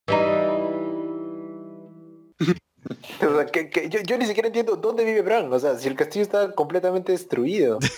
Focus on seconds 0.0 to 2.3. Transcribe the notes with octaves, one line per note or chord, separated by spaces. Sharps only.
E3 G3 D#4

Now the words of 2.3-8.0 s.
O sea, que- que yo, yo ni siquiera entiendo dónde vive Bran. O sea, si el castillo está completamente destruido.